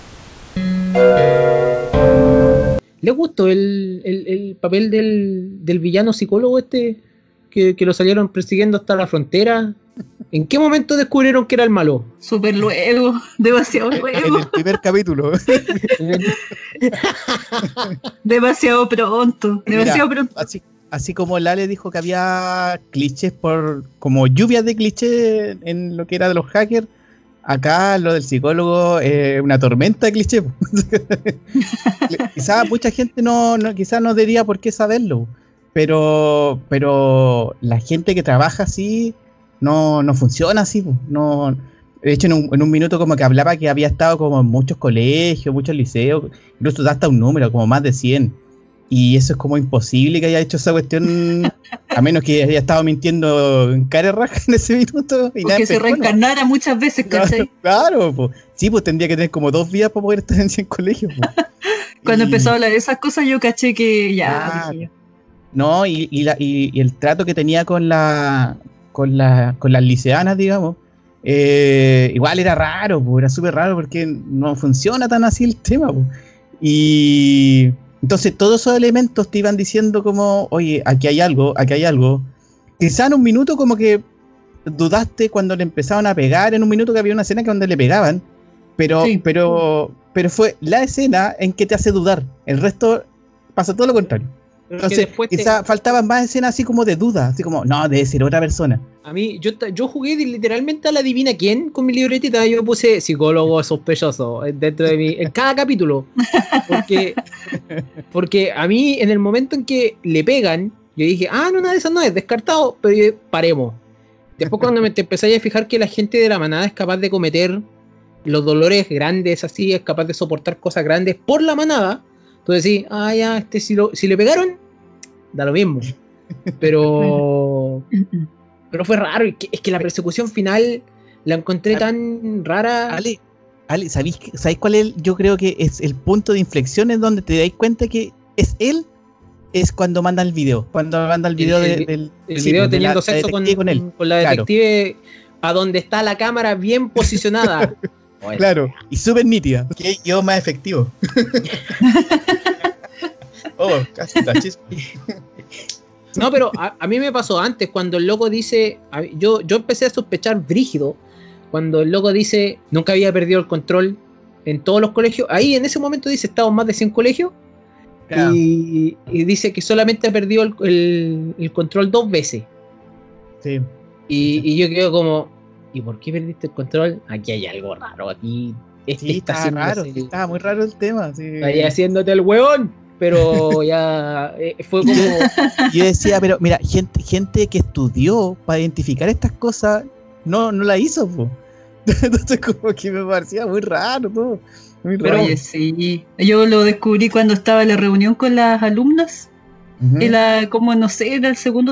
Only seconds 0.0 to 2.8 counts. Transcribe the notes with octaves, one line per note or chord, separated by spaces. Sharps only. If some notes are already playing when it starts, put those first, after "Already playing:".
F#3
B2 B4 F5
C#3 A#4
F1 C#2 D3 C4 C5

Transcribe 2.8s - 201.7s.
¿Les gustó el, el- el papel del, del villano psicólogo este? Que, que lo salieron persiguiendo hasta la frontera. ¿En qué momento descubrieron que era el malo? súper luego, demasiado En luego, el primer capítulo. demasiado pronto, Mira, demasiado pronto. así, así como Lale dijo que había clichés por. como lluvias de clichés en lo que era de los hackers. Acá lo del psicólogo es una tormenta de clichés. quizás mucha gente no, no, quizás no diría por qué saberlo. Pero, pero la gente que trabaja así no, no funciona así. No, de hecho, en un, en un minuto como que hablaba que había estado como en muchos colegios, muchos liceos, incluso hasta un número, como más de 100. Y eso es como imposible que haya hecho esa cuestión, a menos que haya estado mintiendo en cara raja en ese minuto. Y que se reencarnara muchas veces, ¿cachai? Claro, po. sí, pues tendría que tener como dos vías para poder estar en 100 colegios. Cuando Y- empezó a hablar de esas cosas, yo caché que ya. Claro. No, y, y, la- y- y el trato que tenía con la con, la, con las liceanas, digamos, eh, igual era raro, po, era súper raro porque no funciona tan así el tema. po. Y entonces todos esos elementos te iban diciendo como, oye, aquí hay algo, aquí hay algo. Quizá en un minuto como que dudaste cuando le empezaban a pegar, en un minuto que había una escena que donde le pegaban, pero, Sí. pero, pero fue la escena en que te hace dudar. El resto pasa todo lo contrario. Entonces, te- faltaban más escenas así como de duda, así como, no, debe ser otra persona. A mí, yo, yo jugué literalmente a la divina quién con mi libretita. Yo puse psicólogo sospechoso eh, dentro de mi. en cada capítulo. Porque, porque a mí, en el momento en que le pegan, yo dije, ah, no, una de esas no es, descartado, pero yo, paremos. Después, cuando me te empezáis a fijar que la gente de la manada es capaz de cometer los dolores grandes, así, es capaz de soportar cosas grandes por la manada, tú decís, ah, ya, este, si, lo, si le pegaron, da lo mismo. Pero. Pero fue raro, es que, la persecución final la encontré tan rara. Ale, Ale, ¿sabéis, qué- ¿sabéis cuál es? el- Yo creo que es el punto de inflexión en donde te dais cuenta que es él, es cuando manda el video. Cuando manda el video El- de- el- del el sí, video de teniendo la- la sexo con, él. con la Claro. detective a donde está la cámara bien posicionada. Claro, y súper nítida. Que yo más efectivo. Oh, casi la chispa. No, pero a, a mí me pasó antes, cuando el loco dice, a- yo, yo empecé a sospechar brígido, cuando el loco dice, nunca había perdido el control en todos los colegios, ahí en ese momento dice, estaba en más de 100 colegios, Claro. y, y dice que solamente ha perdido el, el- el control dos veces. Sí. Y, y yo quedo como, ¿y por qué perdiste el control? Aquí hay algo raro, aquí este Sí, está estaba haciendo raro, el- estaba muy raro el tema. sí. está ahí haciéndote el huevón, pero ya eh, fue como... Yo decía, pero mira, gente, gente que estudió para identificar estas cosas no, no la hizo, po. Entonces como que me parecía muy raro todo. Muy Pero- raro. Oye, sí. Yo lo descubrí cuando estaba en la reunión con las alumnas. La, como no sé, era el segundo